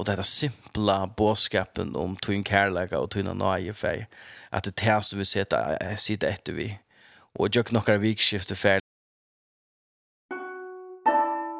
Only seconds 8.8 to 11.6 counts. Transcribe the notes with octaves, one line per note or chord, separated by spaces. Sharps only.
F#4
E4 D5 A5